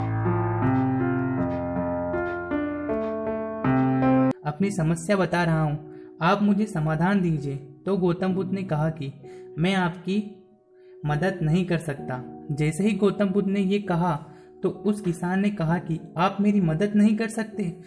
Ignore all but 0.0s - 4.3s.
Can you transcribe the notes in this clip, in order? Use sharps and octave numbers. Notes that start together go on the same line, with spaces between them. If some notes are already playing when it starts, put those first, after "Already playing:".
Already playing: A1 A2
F3
C3
F4
F2
F2
F4
D4
A3
A3
C3
C4